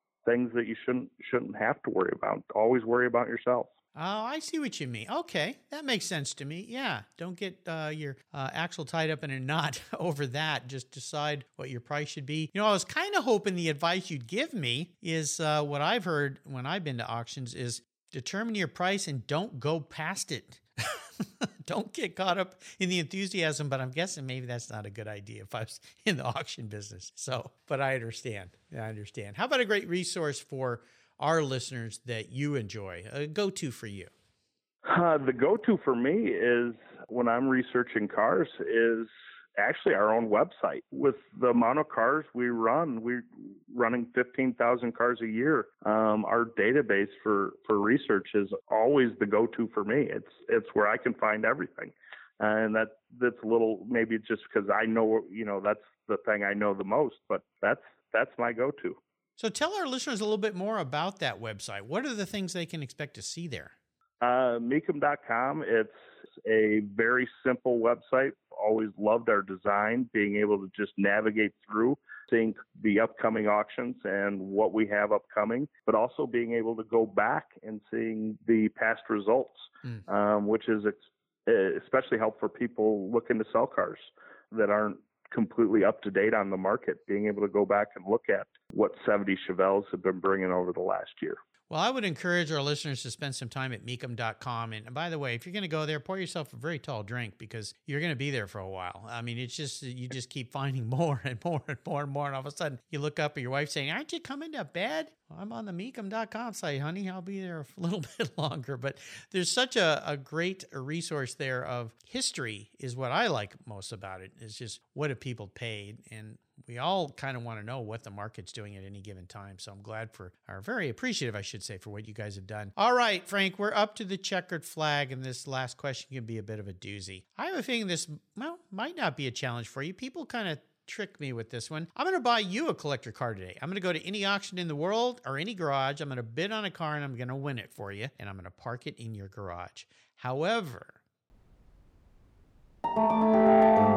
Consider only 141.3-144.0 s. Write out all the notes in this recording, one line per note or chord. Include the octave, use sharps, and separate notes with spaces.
A#5
A3
D6
E4
G4
F5
A5
G#2